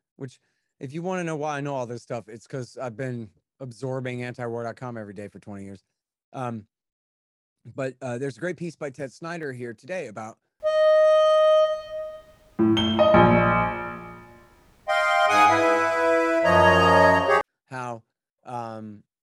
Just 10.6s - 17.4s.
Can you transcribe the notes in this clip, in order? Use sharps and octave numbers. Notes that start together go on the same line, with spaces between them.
D#5
A2
G7
D#5
A#1
D#5 F5 G5 C6
G#2 G#4 F#5 G#5 D#6
E4 B4 E5
F#2 F3 C#5 D#5 A#5
G4 G#4 C#5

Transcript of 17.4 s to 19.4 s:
how um,